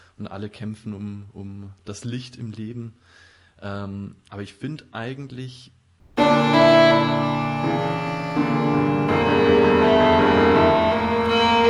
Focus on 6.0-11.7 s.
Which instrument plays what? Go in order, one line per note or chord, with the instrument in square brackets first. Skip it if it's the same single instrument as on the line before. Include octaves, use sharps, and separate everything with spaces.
[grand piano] A#2 D3 [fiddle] D4
[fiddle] E4
D4
[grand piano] C#3 E3
A#2 D3
G2 A#2
[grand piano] F2 A2 [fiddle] A#3
[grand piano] E2 G2
E2 G2
F2
[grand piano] E2 [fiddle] A3
[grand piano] F2
[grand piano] E2 G2 [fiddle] A#3
[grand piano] F2 A2
[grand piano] F2 A2 [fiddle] A3
[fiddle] A#3
A#3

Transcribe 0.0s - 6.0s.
und alle kämpfen um, um das Licht im Leben. Ähm, aber ich finde eigentlich,